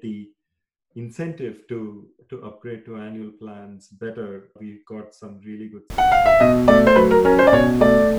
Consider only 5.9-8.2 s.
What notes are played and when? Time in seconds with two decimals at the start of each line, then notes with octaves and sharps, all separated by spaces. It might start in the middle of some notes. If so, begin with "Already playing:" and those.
5.98 F#5
6.12 F5
6.26 E5
6.40 B2 D#5
6.68 A3 D5
6.87 C5
6.96 F#3 B4
7.11 A#4
7.25 C#4 A#4
7.39 C5
7.47 D5
7.52 B2 C#5
7.80 A3 D5